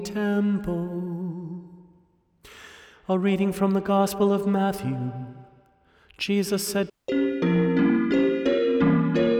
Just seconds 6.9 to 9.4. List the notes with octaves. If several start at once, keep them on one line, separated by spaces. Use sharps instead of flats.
C#4 G4 C5
F3 C4 E4 A#4
G3 A#3 C#4 E4
C#4 G4 C5
C4 F4 A#4 C#5
E3 G3 A#3 C#4
A#3 F4 A#4 C#5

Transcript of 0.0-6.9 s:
temple. A reading from the Gospel of Matthew. Jesus said